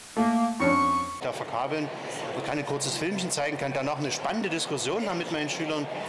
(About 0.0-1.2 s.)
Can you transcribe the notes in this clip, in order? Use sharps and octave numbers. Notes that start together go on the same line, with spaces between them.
A3 A#3
F2 C#4 D4 C#6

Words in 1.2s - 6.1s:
da verkabeln und kann ein kurzes Filmchen zeigen, kann danach eine spannende Diskussion haben mit meinen Schülern.